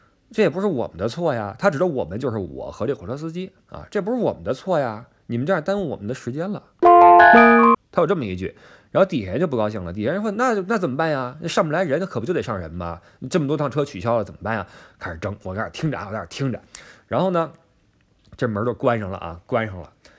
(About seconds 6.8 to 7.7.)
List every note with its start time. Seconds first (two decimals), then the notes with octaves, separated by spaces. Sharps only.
6.83 F4 A4 F5 C6
7.01 F5 A5
7.19 E5 G#5 F#6 G#6 A6
7.33 A#3 A#4 D#6 D7
7.59 C6 C#6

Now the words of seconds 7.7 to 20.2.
他有这么一句，然后底下人就不高兴了，底下人说那那怎么办呀？那上不来人，那可不就得上人吗？这么多趟车取消了怎么办呀？开始争，我在那听着，我在那听着，然后呢，这门就关上了啊，关上了，